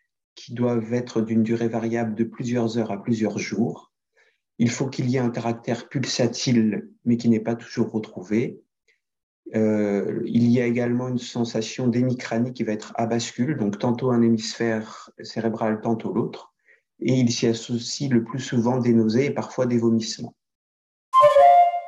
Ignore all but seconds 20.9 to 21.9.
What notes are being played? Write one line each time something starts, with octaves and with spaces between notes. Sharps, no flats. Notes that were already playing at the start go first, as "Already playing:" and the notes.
C6
D5
C#5
F5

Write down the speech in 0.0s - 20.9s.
qui doivent être d'une durée variable de plusieurs heures à plusieurs jours. Il faut qu'il y ait un caractère pulsatile, mais qui n'est pas toujours retrouvé. Euh, il y a également une sensation d'émicranie qui va être à bascule, donc tantôt un hémisphère cérébral, tantôt l'autre. Et il s'y associe le plus souvent des nausées et parfois des vomissements.